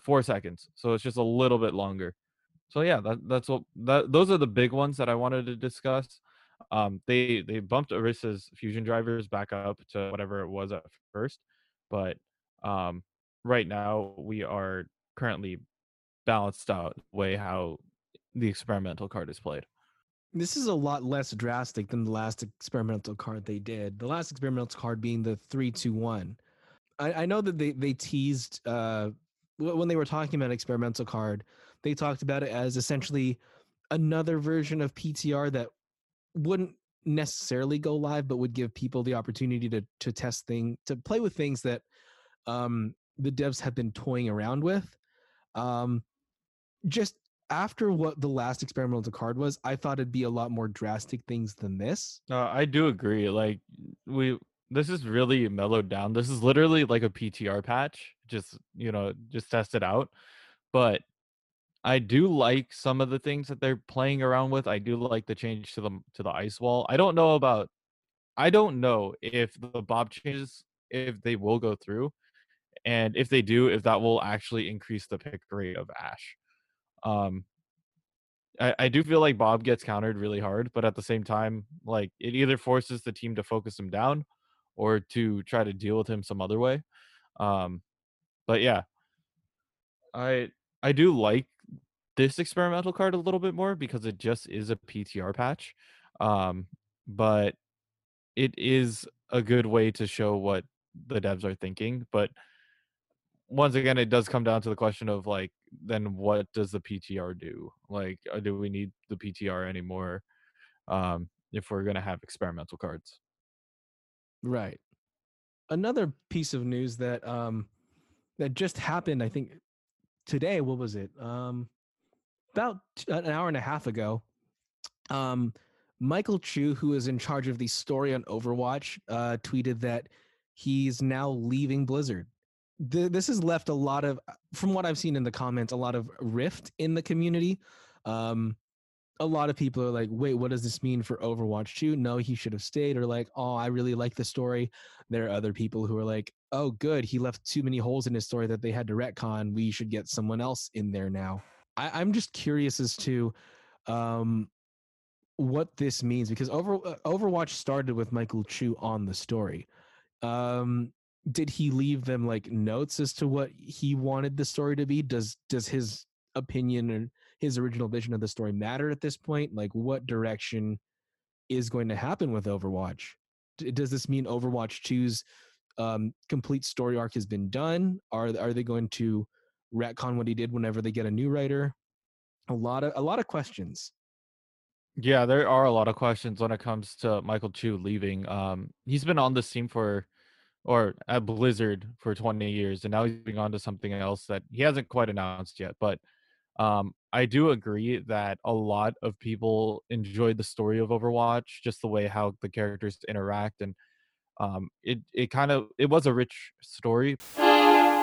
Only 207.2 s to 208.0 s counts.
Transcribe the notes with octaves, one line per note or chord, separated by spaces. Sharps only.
D4 F4 G#4